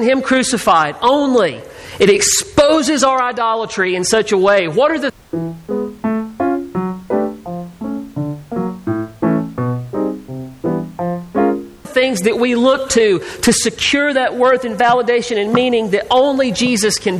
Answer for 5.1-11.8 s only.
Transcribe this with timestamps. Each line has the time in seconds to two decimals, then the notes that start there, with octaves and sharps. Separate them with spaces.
5.33 E3
5.69 G#3 B3
6.04 A3
6.40 C#4 F4
6.75 F#3
7.10 A3 D4 G4 B4
7.46 F3
7.81 A3 C#4
8.16 D3
8.52 F#3 A#3
8.87 A2
9.22 E3 A3 C#4
9.58 B2
9.93 G3 C4 D#4 G#4
10.28 C3
10.64 E3 G3 B3 D4
10.99 F3
11.34 G#3 C#4 F4 A#4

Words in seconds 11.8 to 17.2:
things that we look to to secure that worth and validation and meaning that only Jesus can